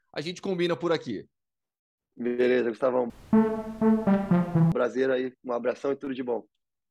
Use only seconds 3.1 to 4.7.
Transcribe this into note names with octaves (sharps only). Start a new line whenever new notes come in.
A3
A3
G3
F3
E3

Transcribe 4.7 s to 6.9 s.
Prazer aí. Um abração e tudo de bom.